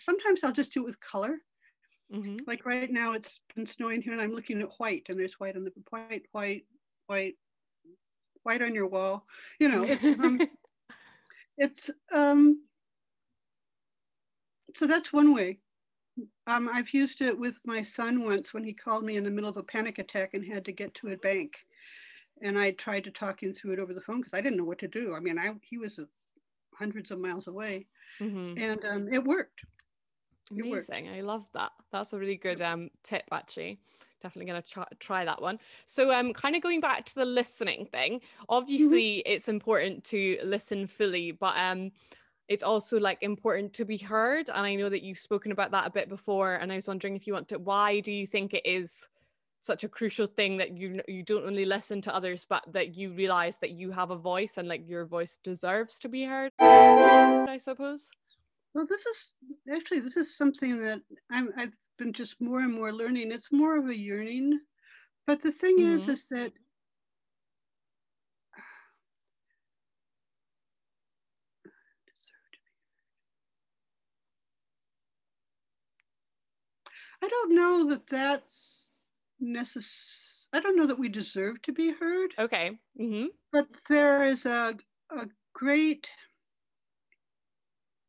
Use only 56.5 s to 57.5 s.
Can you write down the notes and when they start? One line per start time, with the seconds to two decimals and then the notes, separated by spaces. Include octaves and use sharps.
56.60 B3 E4 A4 G5
56.96 C4 E4 G4 G5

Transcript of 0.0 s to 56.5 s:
Sometimes I'll just do it with color. Mm-hmm. Like right now, it's been snowing here, and I'm looking at white, and there's white on the white, white, white, white on your wall. You know, it's um, it's um, so that's one way. Um, I've used it with my son once when he called me in the middle of a panic attack and had to get to a bank, and I tried to talk him through it over the phone because I didn't know what to do. I mean, I he was hundreds of miles away, mm-hmm. and um, it worked. Amazing. I love that. That's a really good um, tip, actually. Definitely going to try, try that one. So, um, kind of going back to the listening thing, mm-hmm. obviously mm-hmm. it's important to listen fully, but um, it's also like important to be heard. And I know that you've spoken about that a bit before. And I was wondering if you want to, why do you think it is such a crucial thing that you you don't only listen to others, but that you realize that you have a voice and like your voice deserves to be heard?